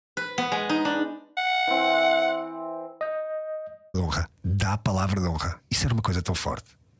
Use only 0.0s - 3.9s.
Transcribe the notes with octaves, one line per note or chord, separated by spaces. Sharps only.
B4
B3
G#3
D#4
D4
F#5
E3 C4
D#5 G6